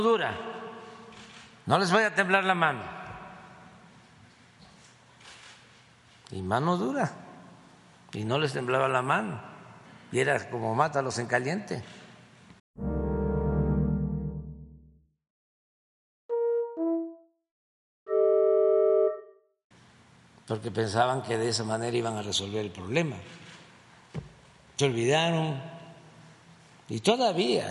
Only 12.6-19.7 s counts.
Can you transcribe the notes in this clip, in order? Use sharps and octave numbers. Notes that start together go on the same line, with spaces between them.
C#2 D3 D#3 G3 A#3
A#4
E4
G4 A4 D#5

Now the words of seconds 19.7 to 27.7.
porque pensaban que de esa manera iban a resolver el problema. Se olvidaron y todavía